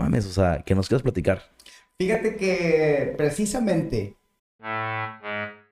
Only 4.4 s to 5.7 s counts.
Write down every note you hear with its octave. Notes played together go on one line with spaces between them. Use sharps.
A2 A3
G#2 G#3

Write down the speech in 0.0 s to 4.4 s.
mames, o sea, que nos quieras platicar. Fíjate que precisamente